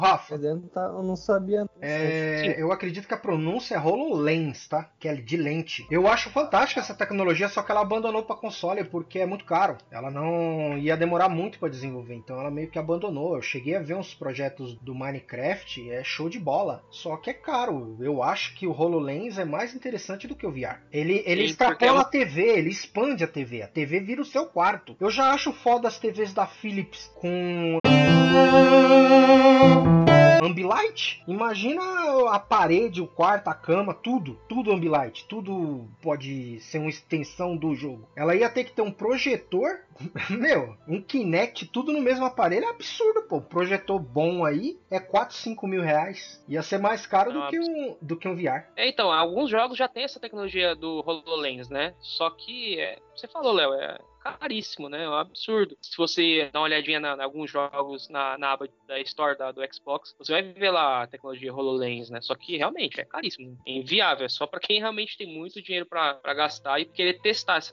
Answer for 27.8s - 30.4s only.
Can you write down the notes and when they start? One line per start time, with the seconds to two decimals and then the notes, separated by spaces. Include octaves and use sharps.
27.85 D3 C4
28.07 E3
28.30 F3
28.51 F3
29.62 E3
29.85 E3
30.07 D3 E4